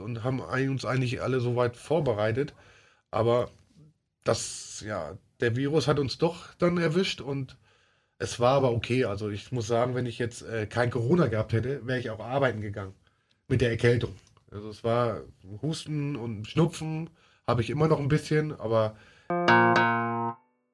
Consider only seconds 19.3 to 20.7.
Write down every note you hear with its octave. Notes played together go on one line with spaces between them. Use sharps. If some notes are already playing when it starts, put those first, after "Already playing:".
Already playing: F3
A#2
A#2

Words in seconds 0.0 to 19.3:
und haben uns eigentlich alle so weit vorbereitet. Aber das, ja, der Virus hat uns doch dann erwischt und es war aber okay. Also ich muss sagen, wenn ich jetzt äh, kein Corona gehabt hätte, wäre ich auch arbeiten gegangen mit der Erkältung. Also es war Husten und Schnupfen habe ich immer noch ein bisschen, aber